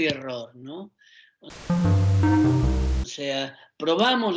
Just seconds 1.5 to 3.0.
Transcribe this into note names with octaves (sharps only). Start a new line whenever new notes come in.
F3
G2
D#4
C3
C2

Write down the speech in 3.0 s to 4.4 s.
sea, probamos